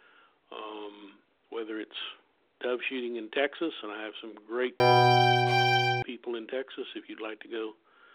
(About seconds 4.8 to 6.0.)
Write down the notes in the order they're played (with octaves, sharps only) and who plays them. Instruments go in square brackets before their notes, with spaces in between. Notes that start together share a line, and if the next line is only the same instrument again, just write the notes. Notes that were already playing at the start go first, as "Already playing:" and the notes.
Already playing: [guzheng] B2 [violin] G5
[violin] G5